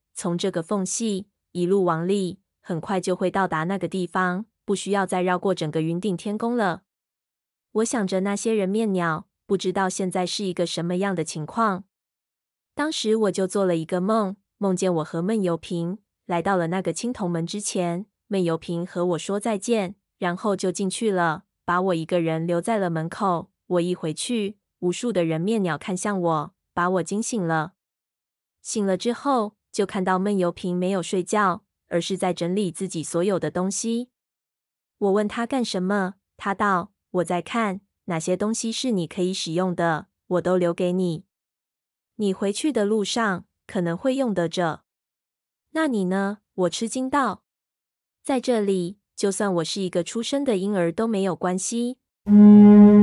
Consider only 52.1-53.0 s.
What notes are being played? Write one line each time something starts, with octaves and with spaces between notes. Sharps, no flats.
G#3